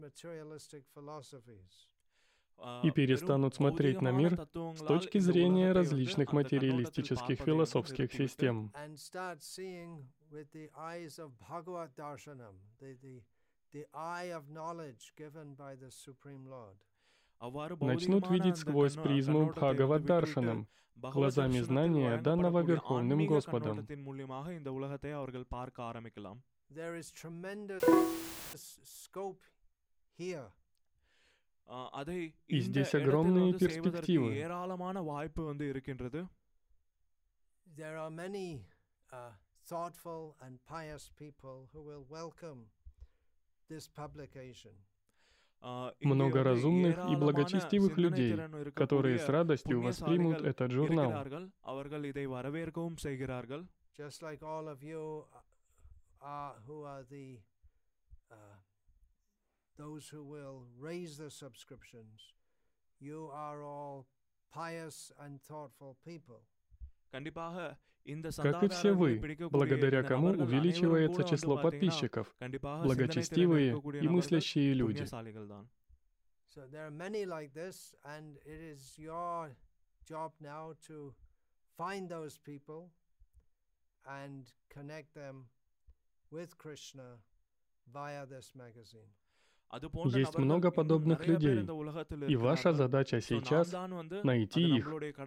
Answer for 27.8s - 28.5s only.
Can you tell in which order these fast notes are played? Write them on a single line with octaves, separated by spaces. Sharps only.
B4 E4 F#4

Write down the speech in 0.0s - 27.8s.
и перестанут смотреть на мир с точки зрения различных материалистических философских систем. начнут видеть сквозь призму Бхагавад-даршанам, глазами знания, данного Верховным Господом.